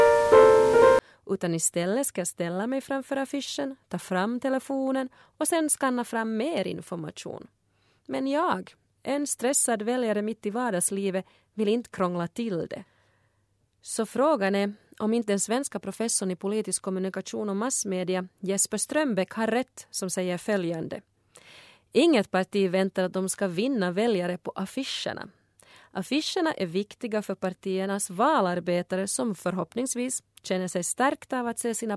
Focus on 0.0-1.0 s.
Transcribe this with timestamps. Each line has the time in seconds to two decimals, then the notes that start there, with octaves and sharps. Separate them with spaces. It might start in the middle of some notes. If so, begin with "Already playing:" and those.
Already playing: A#4 D5
0.32 A4 C5
0.73 A#4
0.82 C5